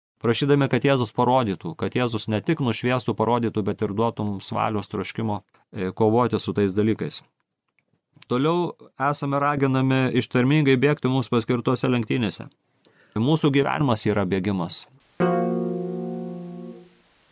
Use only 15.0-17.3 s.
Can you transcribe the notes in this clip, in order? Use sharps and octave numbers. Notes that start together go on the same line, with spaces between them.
F3 A#3 F#4